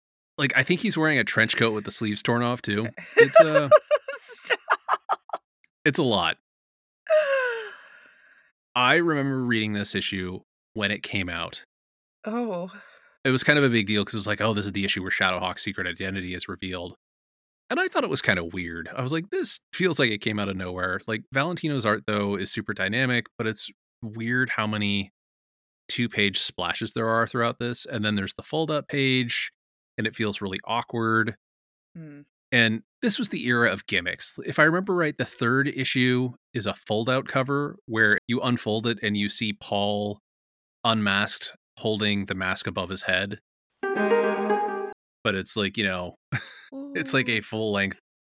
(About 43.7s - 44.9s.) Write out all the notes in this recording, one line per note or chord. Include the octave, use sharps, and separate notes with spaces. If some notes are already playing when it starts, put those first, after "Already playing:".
G4
G#3 G4
A#4
G4
G4
G#4
G4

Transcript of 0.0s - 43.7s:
like I think he's wearing a trench coat with the sleeves torn off too. It's uh Stop. it's a lot. I remember reading this issue when it came out. oh. It was kind of a big deal because it was like, oh, this is the issue where Shadowhawk's secret identity is revealed. And I thought it was kind of weird. I was like, this feels like it came out of nowhere. Like Valentino's art though is super dynamic, but it's weird how many two page splashes there are throughout this. And then there's the fold up page, and it feels really awkward. Hmm. And this was the era of gimmicks. If I remember right, the third issue is a fold out cover where you unfold it and you see Paul unmasked holding the mask above his head.